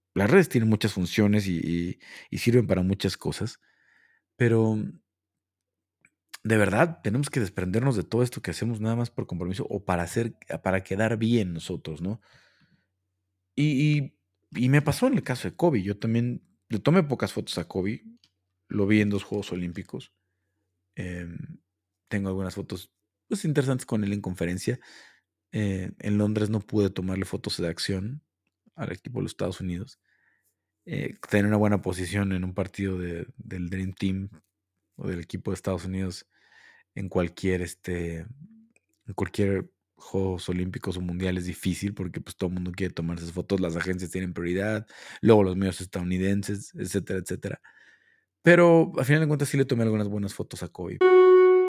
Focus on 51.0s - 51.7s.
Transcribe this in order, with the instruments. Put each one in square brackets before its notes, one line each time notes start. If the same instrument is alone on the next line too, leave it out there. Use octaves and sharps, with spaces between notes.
[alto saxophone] F#4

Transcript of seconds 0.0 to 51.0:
las redes tienen muchas funciones y, sirven para muchas cosas, pero de verdad tenemos que desprendernos de todo esto que hacemos nada más por compromiso o para hacer, para quedar bien nosotros, ¿no? Y, me pasó en el caso de Kobe, yo también le tomé pocas fotos a Kobe, lo vi en dos Juegos Olímpicos, em, tengo algunas fotos pues, interesantes con él en conferencia, eh, en Londres no pude tomarle fotos de acción, al equipo de los Estados Unidos. Eh, tener una buena posición en un partido del Dream Team o del equipo de Estados Unidos en cualquier este en cualquier Juegos Olímpicos o Mundiales es difícil porque pues todo el mundo quiere tomar esas fotos, las agencias tienen prioridad, luego los medios estadounidenses, etcétera, etcétera. Pero al final de cuentas sí le tomé algunas buenas fotos a Kobe.